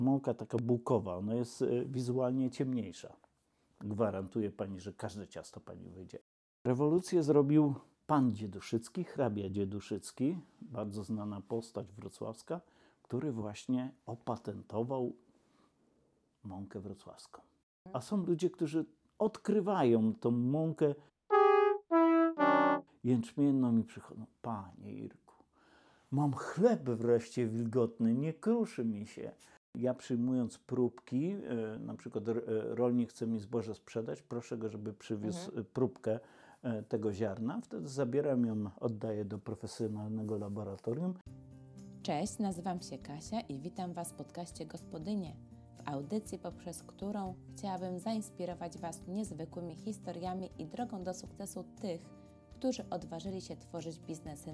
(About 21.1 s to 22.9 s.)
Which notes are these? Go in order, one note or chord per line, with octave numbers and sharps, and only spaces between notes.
G4 G#4
E4
D#3 F#3 C#4 D4